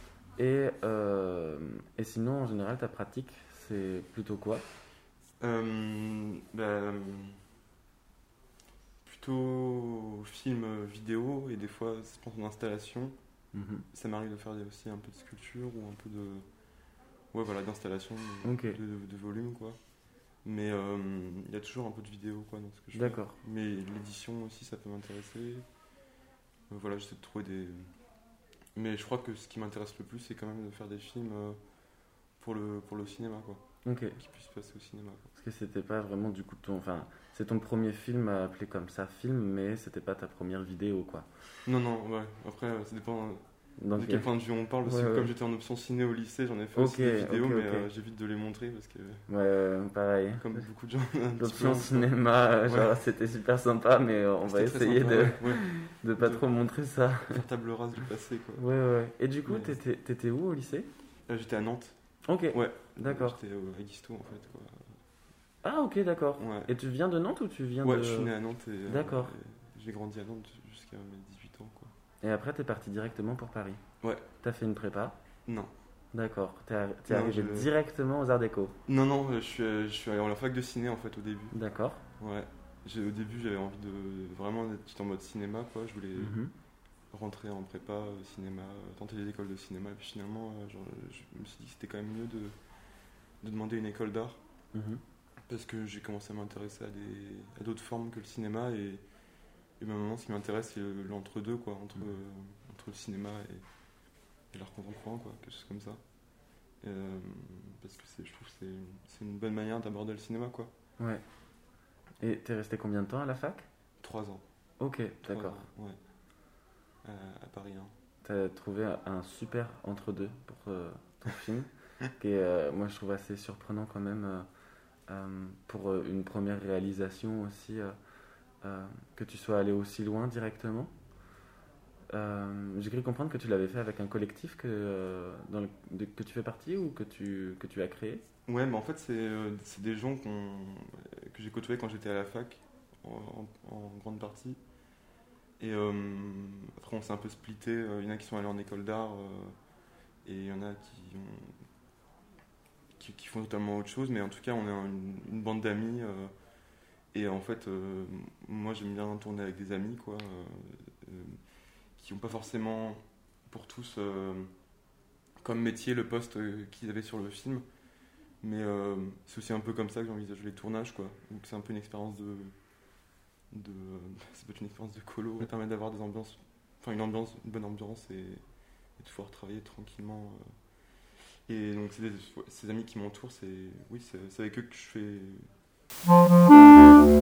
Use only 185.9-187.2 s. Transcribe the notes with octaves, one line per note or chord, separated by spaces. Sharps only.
F3
F3
D2 D4
D2
D2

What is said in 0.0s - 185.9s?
Et, euh, et sinon, en général, ta pratique, c'est plutôt quoi? Euh, bah, plutôt film vidéo et des fois, je pense en installation. Mhm. Ça m'arrive de faire aussi un peu de sculpture ou un peu de. Ouais, voilà, d'installation, de, de- de volume, quoi. Mais euh, il y a toujours un peu de vidéo, quoi, dans ce que je fais. D'accord. Mais l'édition aussi, ça peut m'intéresser. Euh, voilà, j'essaie de trouver des. Mais je crois que ce qui m'intéresse le plus, c'est quand même de faire des films euh, pour le, pour le cinéma, quoi. Ok. Qui puissent passer au cinéma, quoi. Parce que c'était pas vraiment du coup ton. Enfin, c'est ton premier film à appeler comme ça film, mais c'était pas ta première vidéo, quoi. Non, non, ouais. Après, euh, ça dépend euh, Donc, de quel point de vue on parle. Parce Ouais, que ouais. comme j'étais en option ciné au lycée, j'en ai fait aussi des vidéos, mais euh, j'évite de les montrer parce que, Ouais, ouais, pareil. comme beaucoup de gens. L'option cinéma, genre, c'était super sympa, mais on va essayer sympa, de, ouais. Ouais, de pas De- trop montrer ça. faire table rase du passé, quoi. Ouais, ouais. Et du coup, Ouais. t'étais, t'étais où au lycée? Là, j'étais à Nantes. Ok. Ouais. D'accord. J'étais euh, à Guisto, en fait, quoi. Ah, ok, d'accord. Ouais. Et tu viens de Nantes ou tu viens Ouais, de. je suis né à Nantes et euh, D'accord. j'ai grandi à Nantes jusqu'à mes 18 ans quoi. Et après, t'es parti directement pour Paris? Ouais. T'as fait une prépa? Non. D'accord. T'es, arri- t'es Non, arrivé je- directement aux Arts Déco? Non non, euh, je suis euh, je suis allé en fac de ciné en fait au début. D'accord. Ouais. Au début, j'avais envie de vraiment d'être en mode cinéma quoi, je voulais Mhm. rentrer en prépa euh, cinéma, euh, tenter les écoles de cinéma et puis finalement euh, genre, je me suis dit que c'était quand même mieux de de demander une école d'art Mhm. parce que j'ai commencé à m'intéresser à des à d'autres formes que le cinéma et et ben, maintenant ce qui m'intéresse c'est le- l'entre-deux quoi, entre Mhm. entre le cinéma et et l'art contemporain, quoi, quelque chose comme ça. Euh, parce que je trouve que c'est c'est une bonne manière d'aborder le cinéma, quoi. Ouais. Et t'es resté combien de temps à la fac? Trois ans. Ok, d'accord. Ouais. À, à Paris, hein. T'as trouvé un super entre-deux pour euh, ton film, qui est, euh, moi je trouve assez surprenant quand même euh, euh, pour euh, une première réalisation aussi, euh, euh, que tu sois allé aussi loin directement? Euh, J'ai cru comprendre que tu l'avais fait avec un collectif que, euh, de- que tu fais partie ou que tu, que tu as créé. Ouais, mais en fait, c'est euh, des gens que j'ai côtoyés quand j'étais à la fac, en, grande partie. Et après, on s'est un peu splitté. Il y en a qui sont allés en école d'art et il y en a qui, qui, font totalement autre chose. Mais en tout cas, on est une, une bande d'amis. et en fait, moi, j'aime bien tourner avec des amis, quoi, qui n'ont pas forcément, pour tous, euh, comme métier le poste euh, qu'ils avaient sur le film. Mais euh, c'est aussi un peu comme ça que j'envisage les tournages, quoi. Donc c'est un peu une expérience de. de ça peut être une expérience de colo. Ça permet d'avoir des ambiances. Enfin, une ambiance, une bonne ambiance et, et de pouvoir travailler tranquillement Et donc, c'est ces amis qui m'entourent, c'est oui, c'est avec eux que je fais